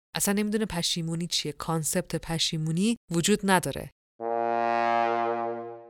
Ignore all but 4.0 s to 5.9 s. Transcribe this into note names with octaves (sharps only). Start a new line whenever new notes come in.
A#2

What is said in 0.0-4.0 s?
اصلا نمی‌دونه پشیمونی چیه. concept پشیمونی وجود نداره.